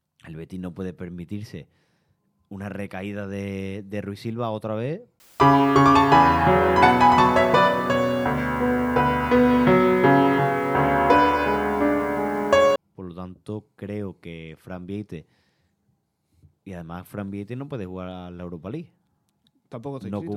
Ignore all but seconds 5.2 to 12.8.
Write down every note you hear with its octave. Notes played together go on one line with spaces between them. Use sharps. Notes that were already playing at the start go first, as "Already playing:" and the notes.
C#3 B5 D6
C#3 C#6
D6
A5 C#6
E2 G#5 B5
F#3
B5
B2 F#5 A5
G#5 B5
B5
F#3 A5 C#6
C#5 E5
F#3 B4 D5
B2 C#5
D2
B3
D2 B4
B3
F#3
C#3
C#3
D2
D4 B4
G#3
D4
G#3
C#5